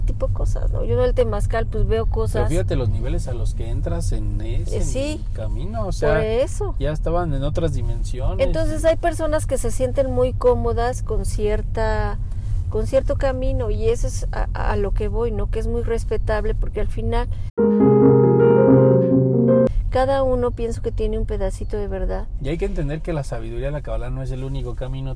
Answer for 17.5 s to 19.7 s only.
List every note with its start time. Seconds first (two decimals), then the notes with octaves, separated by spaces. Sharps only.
17.58 G#3 A#4
17.80 C3 G#4
18.02 C3 A#4
18.23 F3 G#4
18.39 A#4
18.45 G#3
18.57 C5
18.67 C3
18.73 C5
18.89 F#3
19.11 C3
19.33 A#3
19.48 C5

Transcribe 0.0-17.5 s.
tipo de cosas, ¿no? Yo en el temazcal pues veo Pero cosas fíjate los niveles a los que entras en ese Eh, sí. camino. O por sea, eso. ya estaban en otras dimensiones. Entonces hay personas que se sienten muy cómodas con cierta con cierto camino y eso es a, a lo que voy, ¿no? Que es muy respetable porque al final